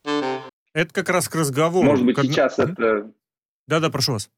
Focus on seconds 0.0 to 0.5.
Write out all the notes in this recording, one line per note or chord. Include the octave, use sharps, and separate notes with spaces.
D3
C3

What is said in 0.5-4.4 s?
Это как раз к разговору. Может быть, как... сейчас это... Да-да, прошу вас.